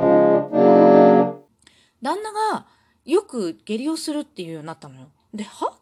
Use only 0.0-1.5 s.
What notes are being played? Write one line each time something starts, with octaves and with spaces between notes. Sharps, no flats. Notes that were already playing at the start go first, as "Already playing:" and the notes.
Already playing: C#3 F3 G#3
D#4
D4
C#3 F#3 A#3 D4 D#4
E4
D#4
E4
D#4
D4